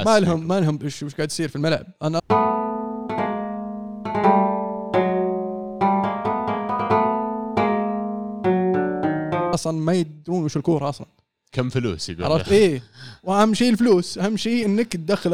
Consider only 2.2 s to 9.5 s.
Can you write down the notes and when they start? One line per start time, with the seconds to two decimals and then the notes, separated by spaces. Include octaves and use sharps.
2.30 A3 B3
3.09 A3
3.18 G#3 A#3
4.05 A3
4.15 G#3
4.24 G3 A3
4.94 F#3 G#3
5.81 G3 A3
6.03 G#3 A#3
6.25 A3 B3
6.47 G#3 A#3
6.69 B3
6.79 A#3
6.90 A3 B3
7.57 G#3 A#3
8.44 F#3
8.74 D3
9.03 D#3
9.32 F3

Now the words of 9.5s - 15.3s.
أصلا ما يدرون وش الكورة أصلا. كم فلوس يقول عرفت؟ إيه. وأهم شيء الفلوس. أهم شيء إنك تدخل